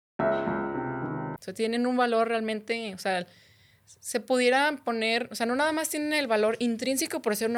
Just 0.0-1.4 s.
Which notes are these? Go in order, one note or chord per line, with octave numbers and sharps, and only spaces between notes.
C#2 E5
C#2
C3
D#3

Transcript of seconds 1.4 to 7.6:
O sea, tienen un valor realmente, o sea, se pudiera poner, o sea, no nada más tienen el valor intrínseco por ser un